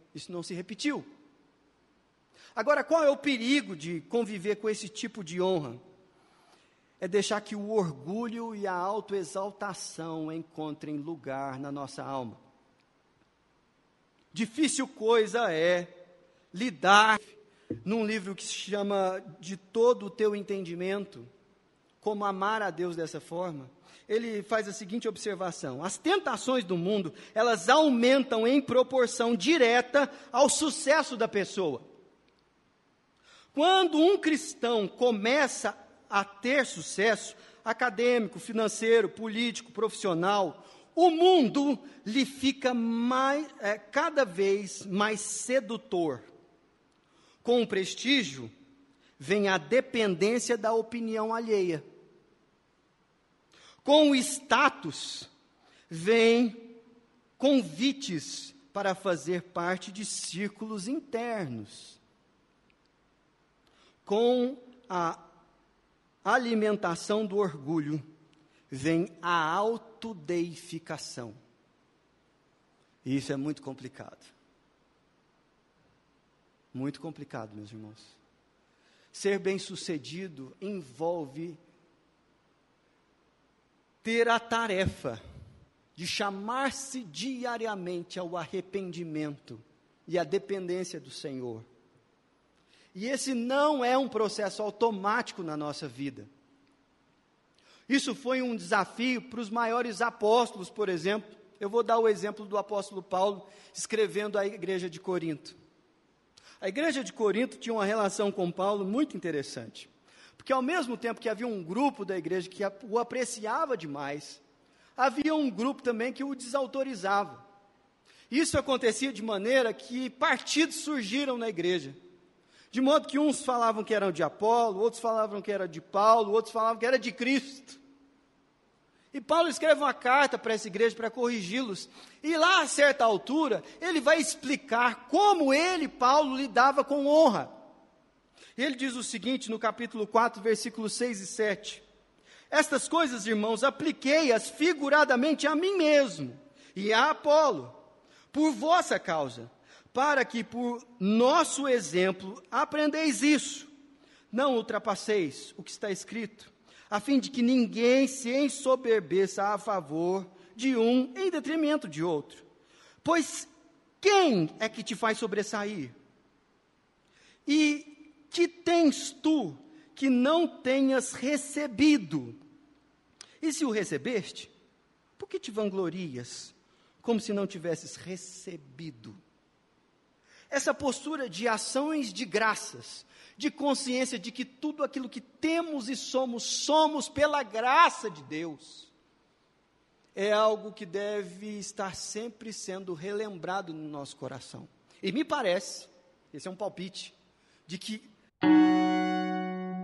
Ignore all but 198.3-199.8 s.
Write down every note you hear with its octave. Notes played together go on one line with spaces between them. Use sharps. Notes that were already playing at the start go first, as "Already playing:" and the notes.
F#3 D#4 F#5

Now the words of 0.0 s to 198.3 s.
isso não se repetiu. Agora, qual é o perigo de conviver com esse tipo de honra? É deixar que o orgulho e a autoexaltação encontrem lugar na nossa alma. Difícil coisa é lidar num livro que se chama De Todo o Teu Entendimento, como amar a Deus dessa forma. Ele faz a seguinte observação: as tentações do mundo, elas aumentam em proporção direta ao sucesso da pessoa. Quando um cristão começa a ter sucesso acadêmico, financeiro, político, profissional, o mundo lhe fica mais, é, cada vez mais sedutor. Com o prestígio, vem a dependência da opinião alheia. Com o status, vem convites para fazer parte de círculos internos. Com a alimentação do orgulho, vem a autodeificação. E isso é muito complicado. Muito complicado, meus irmãos. Ser bem-sucedido envolve ter a tarefa de chamar-se diariamente ao arrependimento e à dependência do Senhor. E esse não é um processo automático na nossa vida. Isso foi um desafio para os maiores apóstolos, por exemplo. Eu vou dar o exemplo do apóstolo Paulo escrevendo à igreja de Corinto. A igreja de Corinto tinha uma relação com Paulo muito interessante. Porque ao mesmo tempo que havia um grupo da igreja que o apreciava demais, havia um grupo também que o desautorizava. Isso acontecia de maneira que partidos surgiram na igreja. De modo que uns falavam que eram de Apolo, outros falavam que era de Paulo, outros falavam que era de Cristo. E Paulo escreve uma carta para essa igreja para corrigi-los. E lá, a certa altura, ele vai explicar como ele, Paulo, lidava com honra. Ele diz o seguinte no capítulo 4, versículos 6 e 7. Estas coisas, irmãos, apliquei-as figuradamente a mim mesmo e a Apolo, por vossa causa, para que por nosso exemplo aprendeis isso. Não ultrapasseis o que está escrito a fim de que ninguém se ensoberbeça a favor de um em detrimento de outro. Pois quem é que te faz sobressair? E que tens tu que não tenhas recebido? E se o recebeste, por que te vanglorias, como se não tivesses recebido? Essa postura de ações de graças, de consciência de que tudo aquilo que temos e somos, somos pela graça de Deus, é algo que deve estar sempre sendo relembrado no nosso coração. E me parece, esse é um palpite, de que